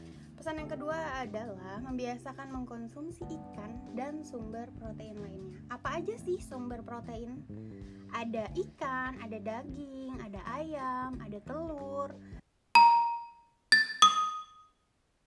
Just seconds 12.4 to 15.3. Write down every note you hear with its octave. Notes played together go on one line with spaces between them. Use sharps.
A#5
A6
D#6